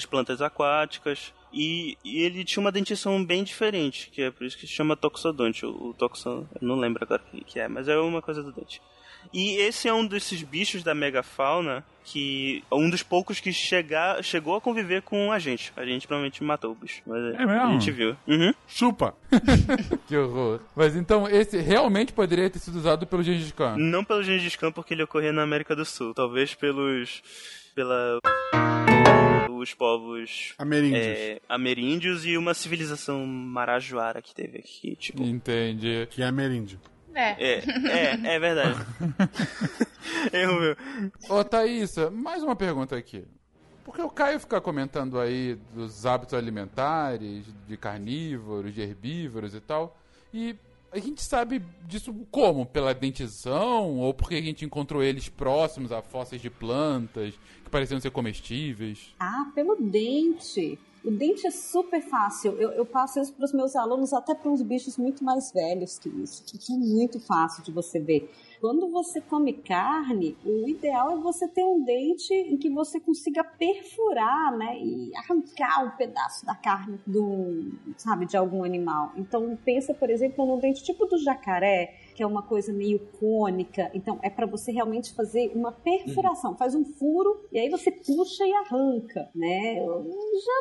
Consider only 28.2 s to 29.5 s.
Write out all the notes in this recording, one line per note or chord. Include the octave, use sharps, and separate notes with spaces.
C5 E6 G#6
A#2 A#3 D#4
D#2 B2 A4
C2 G#3 C#5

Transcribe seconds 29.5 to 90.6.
os povos Ameríndios. é, ameríndios e uma civilização marajoara que teve aqui, tipo. Entendi. Que é ameríndio. É. É, é, é verdade. Erro meu. Ô, Thaís, mais uma pergunta aqui. Porque o Caio fica comentando aí dos hábitos alimentares, de carnívoros, de herbívoros e tal. E a gente sabe disso como? Pela dentição? Ou porque a gente encontrou eles próximos a fósseis de plantas que pareciam ser comestíveis? Ah, pelo dente. O dente é super fácil. Eu, eu passo isso para os meus alunos, até para uns bichos muito mais velhos que isso. Que é muito fácil de você ver. Quando você come carne, o ideal é você ter um dente em que você consiga perfurar, né, e arrancar um pedaço da carne do, sabe, de algum animal. Então pensa, por exemplo, num dente tipo do jacaré, que é uma coisa meio cônica. Então é para você realmente fazer uma perfuração, faz um furo e aí você puxa e arranca, né? Já